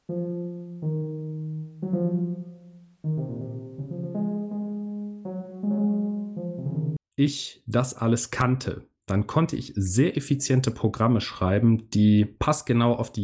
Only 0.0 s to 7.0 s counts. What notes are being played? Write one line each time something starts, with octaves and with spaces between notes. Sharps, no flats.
F3
D#3
F#3
F3
D#3
C3
A#2
C3
C#3
F3
F3
G#3
G#3
F#3
G#3
F#3
G#3
F3
C3
C#3
D#3